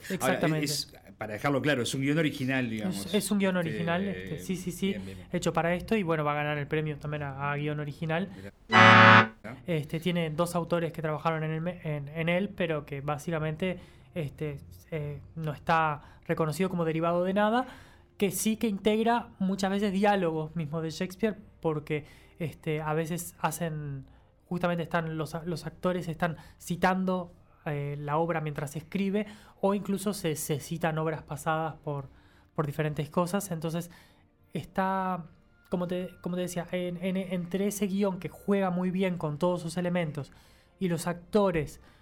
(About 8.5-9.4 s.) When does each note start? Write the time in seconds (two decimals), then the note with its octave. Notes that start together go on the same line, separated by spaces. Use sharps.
8.72 A2 F#3 B3 B5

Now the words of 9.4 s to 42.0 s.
Este, tiene dos autores que trabajaron en, el en él, pero que básicamente este, eh, no está reconocido como derivado de nada, que sí que integra muchas veces diálogos mismos de Shakespeare, porque este, a veces hacen, justamente están los, los actores están citando eh, la obra mientras se escribe, o incluso se, se citan obras pasadas por, por diferentes cosas. Entonces, está, como te, como te decía, en- en- entre ese guion que juega muy bien con todos sus elementos y los actores